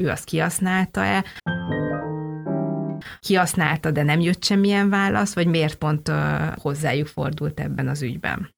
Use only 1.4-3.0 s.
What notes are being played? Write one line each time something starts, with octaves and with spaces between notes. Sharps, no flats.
F2 G6 G7
D#1 D3 B3 D#5 A#6
D5 F5 D#6
D#3 A4 A#5
D#3 F#3 G3 C#4 E4